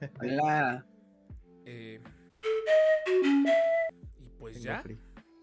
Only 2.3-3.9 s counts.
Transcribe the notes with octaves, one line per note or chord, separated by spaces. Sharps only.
A4
D#5
F#4
C#4
E5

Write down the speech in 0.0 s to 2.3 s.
Hola. Eh,